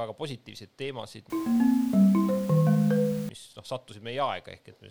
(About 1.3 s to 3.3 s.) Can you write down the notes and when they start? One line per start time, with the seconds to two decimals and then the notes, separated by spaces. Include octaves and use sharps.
1.32 E4
1.46 A#3
1.60 C4
1.93 G3
2.15 E4
2.29 C5
2.49 D#3
2.67 G#3
2.91 B4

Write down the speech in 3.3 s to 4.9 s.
mis noh, sattusid meie aega, ehk et me